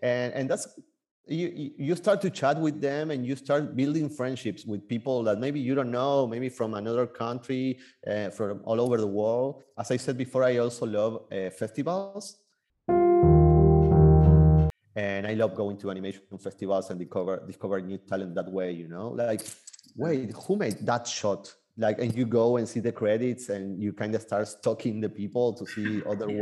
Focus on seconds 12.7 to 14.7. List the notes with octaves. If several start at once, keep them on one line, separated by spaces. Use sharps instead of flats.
G3 F4
D#2
G3
D#2
D#2